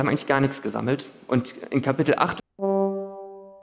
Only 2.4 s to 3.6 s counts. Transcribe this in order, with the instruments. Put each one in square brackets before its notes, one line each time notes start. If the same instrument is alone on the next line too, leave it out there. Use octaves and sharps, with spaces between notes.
[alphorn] G3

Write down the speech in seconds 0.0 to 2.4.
haben eigentlich gar nichts gesammelt. Und in Kapitel 8